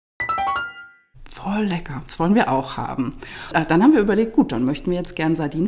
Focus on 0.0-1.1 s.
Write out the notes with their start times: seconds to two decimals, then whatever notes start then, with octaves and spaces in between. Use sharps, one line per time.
0.20 B6
0.29 E6
0.38 G5
0.47 C#6
0.56 F6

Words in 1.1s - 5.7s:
Voll lecker, das wollen wir auch haben. Äh, dann haben wir überlegt, gut, dann möchten wir jetzt gern Sardinen